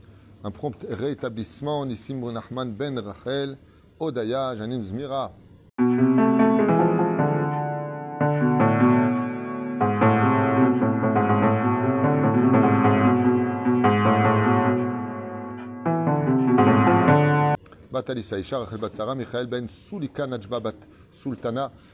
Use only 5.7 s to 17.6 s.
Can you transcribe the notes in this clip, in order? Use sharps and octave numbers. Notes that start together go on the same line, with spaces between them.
B2
C3
A3
A3
G#3
E3
F3
G#3
F3
D3
D3
B2
A2
B2
G#2
A2
C3
C3
B2
A2
A2
G#2
G#2
A2
B2
C3
D3
A2
B2
C3
A2
G#2
G#2
B2
B2
B2
G#2
A2
A2
B2
B2
E3
D3
C3
B2
G#2
A2
F3
D3